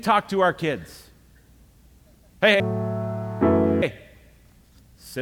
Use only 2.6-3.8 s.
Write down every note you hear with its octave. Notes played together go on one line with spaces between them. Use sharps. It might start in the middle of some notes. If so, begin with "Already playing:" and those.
Already playing: A2 F#3 A3
F#2 E3 A3 E4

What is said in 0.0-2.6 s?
talk to our kids. Hey,